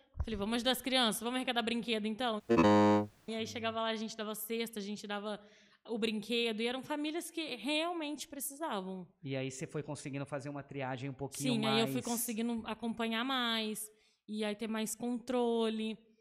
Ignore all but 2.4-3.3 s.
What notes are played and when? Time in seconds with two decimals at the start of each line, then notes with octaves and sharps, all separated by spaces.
2.50 A#2
2.56 E2
2.63 G#2